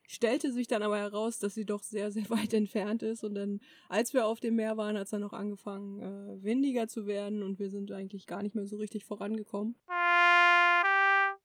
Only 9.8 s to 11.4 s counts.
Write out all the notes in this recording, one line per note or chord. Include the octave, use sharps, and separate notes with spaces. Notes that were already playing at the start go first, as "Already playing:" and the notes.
F4
G4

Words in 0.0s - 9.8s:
Stellte sich dann aber heraus, dass sie doch sehr, sehr weit entfernt ist. Und dann, als wir auf dem Meer waren, hat es dann auch angefangen, äh, windiger zu werden und wir sind eigentlich gar nicht mehr so richtig vorangekommen.